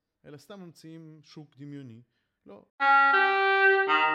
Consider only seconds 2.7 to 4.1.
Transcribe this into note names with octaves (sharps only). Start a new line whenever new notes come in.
C#4
G4
D#3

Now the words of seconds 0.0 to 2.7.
אלא סתם ממציאים שוק דמיוני לא,